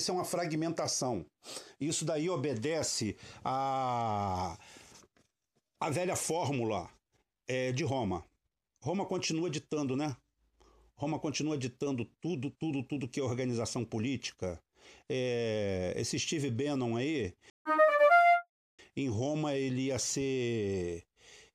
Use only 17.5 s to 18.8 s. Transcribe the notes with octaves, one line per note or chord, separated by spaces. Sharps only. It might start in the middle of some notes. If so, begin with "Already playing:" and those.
D#4
D#5
D5
D5
F5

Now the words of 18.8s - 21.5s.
em Roma ele ia ser